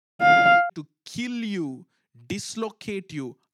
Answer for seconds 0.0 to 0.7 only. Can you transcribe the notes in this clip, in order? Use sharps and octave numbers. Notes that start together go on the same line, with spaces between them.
F5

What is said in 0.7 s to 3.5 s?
to kill you, dislocate you